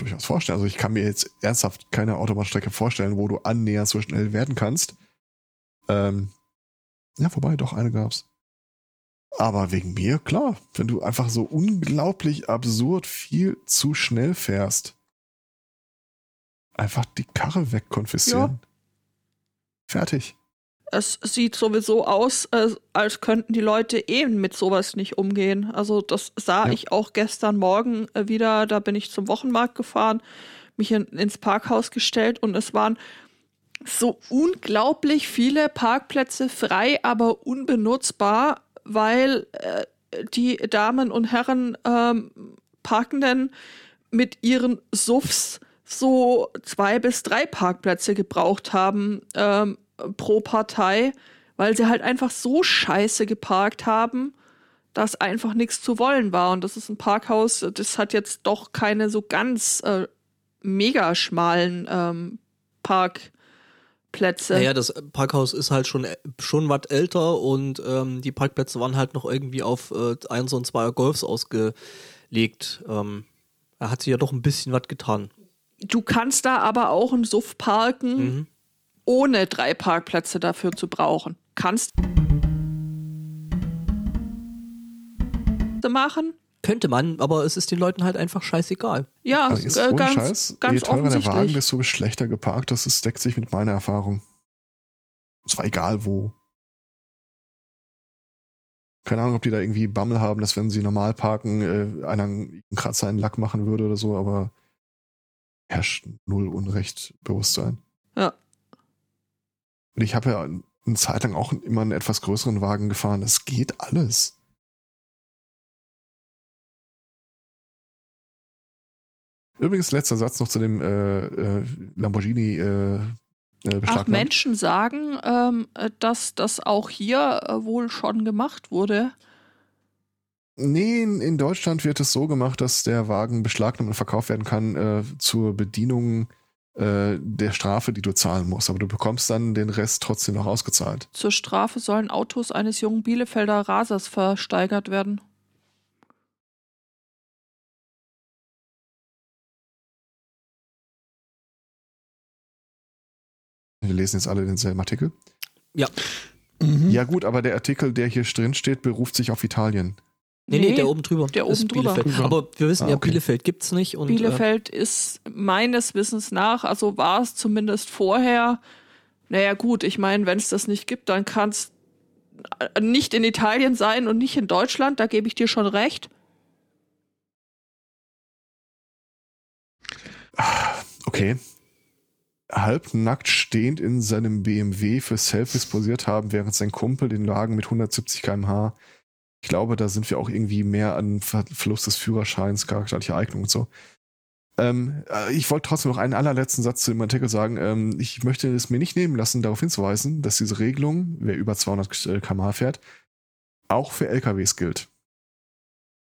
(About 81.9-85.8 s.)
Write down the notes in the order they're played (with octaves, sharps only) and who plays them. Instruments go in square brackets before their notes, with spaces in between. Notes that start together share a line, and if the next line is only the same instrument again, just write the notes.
[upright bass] F#3
F3
D#3
D3
D#3
F3
E3
G#3
B3
A#3
B3
A#3
A3
A3